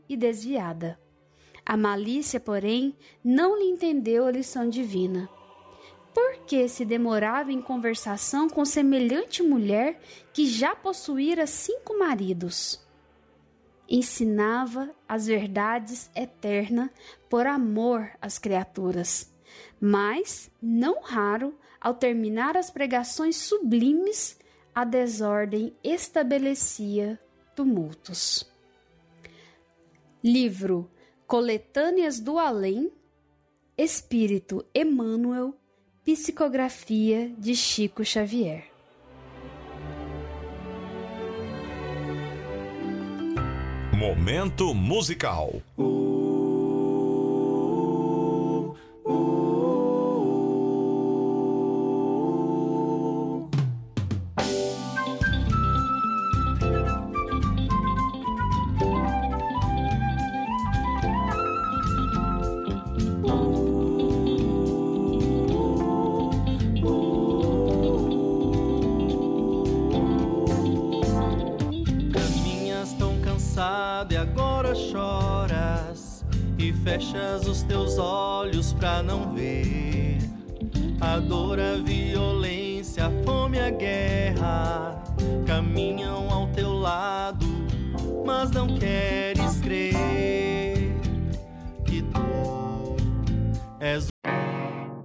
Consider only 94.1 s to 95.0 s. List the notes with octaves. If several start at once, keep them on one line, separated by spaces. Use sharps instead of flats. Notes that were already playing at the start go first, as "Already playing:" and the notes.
D#2 A#2 C#3 F#3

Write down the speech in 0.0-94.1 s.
e desviada. A malícia, porém, não lhe entendeu a lição divina. Por que se demorava em conversação com semelhante mulher que já possuíra cinco maridos? Ensinava as verdades eternas por amor às criaturas, mas, não raro, ao terminar as pregações sublimes, a desordem estabelecia tumultos. Livro Coletâneas do Além, Espírito Emmanuel, Psicografia de Chico Xavier. Momento musical. Fechas os teus olhos pra não ver. A dor, a violência, a fome, a guerra caminham ao teu lado, mas não queres crer que tu és